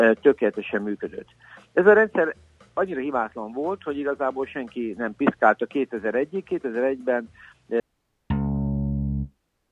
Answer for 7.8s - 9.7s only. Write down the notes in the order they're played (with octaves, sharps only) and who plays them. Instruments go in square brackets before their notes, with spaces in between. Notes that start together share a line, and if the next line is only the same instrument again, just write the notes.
[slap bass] C#2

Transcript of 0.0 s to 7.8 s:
tökéletesen működött. Ez a rendszer annyira hibátlan volt, hogy igazából senki nem piszkálta 2001-ig. 2001-ben e,